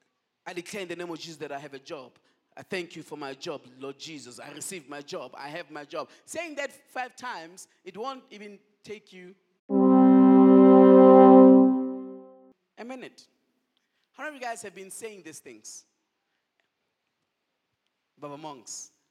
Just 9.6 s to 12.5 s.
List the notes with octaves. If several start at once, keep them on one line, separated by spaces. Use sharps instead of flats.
G3 C4